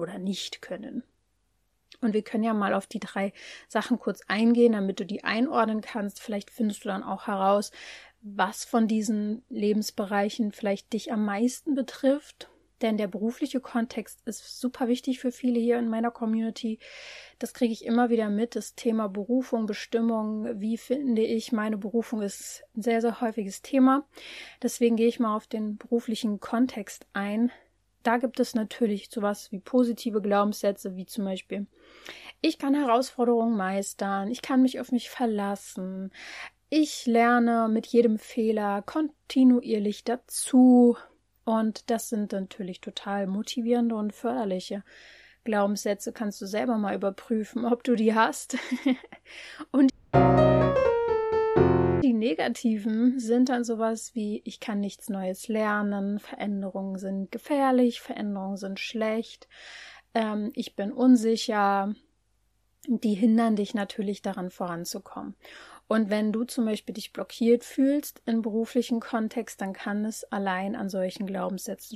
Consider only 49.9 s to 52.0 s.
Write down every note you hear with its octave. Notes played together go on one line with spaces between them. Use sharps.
C2 C3 F#3 F5
D#5
C#5
C5
A#4
A4
A4
F2 C3 F3 F#4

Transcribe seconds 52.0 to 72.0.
die negativen sind dann sowas wie, ich kann nichts Neues lernen, Veränderungen sind gefährlich, Veränderungen sind schlecht, ähm, ich bin unsicher. Die hindern dich natürlich daran voranzukommen. Und wenn du zum Beispiel dich blockiert fühlst im beruflichen Kontext, dann kann es allein an solchen Glaubenssätzen